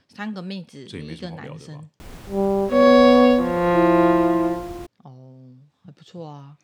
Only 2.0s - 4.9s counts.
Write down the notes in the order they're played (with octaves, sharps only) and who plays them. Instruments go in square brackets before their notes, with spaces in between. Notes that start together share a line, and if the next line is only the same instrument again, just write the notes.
[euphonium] G3
[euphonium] B3 [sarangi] C#5
[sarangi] F3
[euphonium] E4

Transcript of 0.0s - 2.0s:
三个妹子？一个男生。